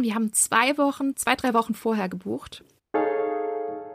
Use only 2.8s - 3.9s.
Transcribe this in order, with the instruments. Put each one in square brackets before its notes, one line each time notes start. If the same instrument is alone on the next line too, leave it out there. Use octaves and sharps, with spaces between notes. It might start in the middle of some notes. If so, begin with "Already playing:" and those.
[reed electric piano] D#4 G#4 A4 C#5 F5